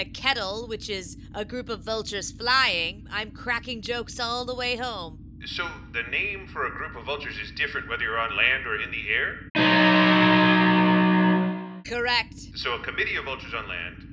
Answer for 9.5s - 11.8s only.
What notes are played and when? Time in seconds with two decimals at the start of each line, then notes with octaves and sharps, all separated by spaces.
9.56 F#3 D#4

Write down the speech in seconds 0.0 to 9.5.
a kettle, which is a group of vultures flying, I'm cracking jokes all the way home. So the name for a group of vultures is different whether you're on land or in the air?